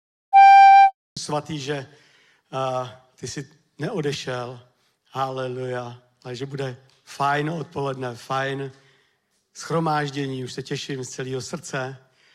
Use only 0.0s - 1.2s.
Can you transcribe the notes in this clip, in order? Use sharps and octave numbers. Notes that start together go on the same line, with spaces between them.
G5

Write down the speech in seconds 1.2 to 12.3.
Svatý, že uh, ty jsi neodešel. Haleluja. Ale že bude fajn odpoledne, fajn schromáždění, už se těším z celého srdce.